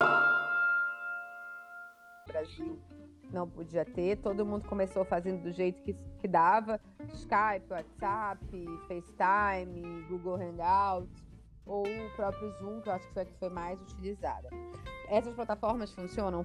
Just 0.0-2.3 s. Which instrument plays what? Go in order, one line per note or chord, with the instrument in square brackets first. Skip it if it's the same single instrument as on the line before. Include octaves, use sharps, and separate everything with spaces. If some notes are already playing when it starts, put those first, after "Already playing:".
[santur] F5 E6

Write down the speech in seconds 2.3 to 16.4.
Brasil, não podia ter. Todo mundo começou fazendo do jeito que, que dava: Skype, WhatsApp, FaceTime, Google Hangouts, ou o próprio Zoom, que eu acho que foi a que foi mais utilizada. Essas plataformas funcionam?